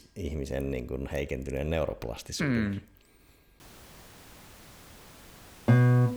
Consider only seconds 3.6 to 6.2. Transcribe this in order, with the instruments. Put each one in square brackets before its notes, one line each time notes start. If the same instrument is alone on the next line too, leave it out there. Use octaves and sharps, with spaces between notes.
[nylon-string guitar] B2